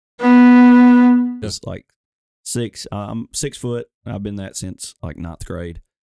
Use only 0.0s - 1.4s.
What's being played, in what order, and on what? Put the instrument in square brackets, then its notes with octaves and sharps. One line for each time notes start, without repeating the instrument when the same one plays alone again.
[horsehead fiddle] B3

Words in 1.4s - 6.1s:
was like six, I'm six foot. I've been that since like ninth grade.